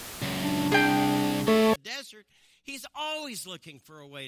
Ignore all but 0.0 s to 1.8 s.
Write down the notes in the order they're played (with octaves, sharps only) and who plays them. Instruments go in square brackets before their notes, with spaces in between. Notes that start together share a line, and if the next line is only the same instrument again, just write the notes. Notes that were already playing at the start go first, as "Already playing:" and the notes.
[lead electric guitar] C#2 F#2
[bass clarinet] D4
[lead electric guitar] C2 [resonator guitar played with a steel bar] G#4 G5
[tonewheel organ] A3 [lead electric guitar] C#5 E5